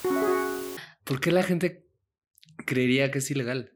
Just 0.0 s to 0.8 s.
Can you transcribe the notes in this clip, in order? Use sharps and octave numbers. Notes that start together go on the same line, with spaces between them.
F#4
C#4
E5
G#4
F#4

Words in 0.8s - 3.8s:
¿Por qué la gente creería que es ilegal?